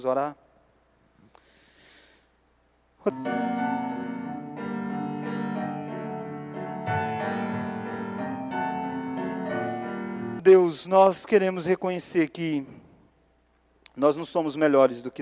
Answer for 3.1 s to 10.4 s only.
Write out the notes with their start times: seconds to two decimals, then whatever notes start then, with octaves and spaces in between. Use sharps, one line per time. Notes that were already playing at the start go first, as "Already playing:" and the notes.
Already playing: C3
3.25 F#3 A#3 D5 F#5
3.58 C3 F#5 A5
3.91 F#3 A#3
4.24 D3
4.57 G3 A#3
4.90 D3
5.23 G3 A#3
5.55 D3 D#5 G5
5.88 F#3 A3
6.21 D3
6.54 F#3 A3
6.86 A2 F#5 A5
7.20 G3 A#3 D#5 G5
7.53 A2
7.85 G3 A#3
8.18 C3 D#5 G5
8.51 F#3 A3 F#5 A5
8.84 C3
9.17 F#3 A3
9.46 D#5
9.49 A#2 D5 F#5
9.82 G3 A#3
10.15 A#2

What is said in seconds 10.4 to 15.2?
Deus, nós queremos reconhecer que nós não somos melhores do que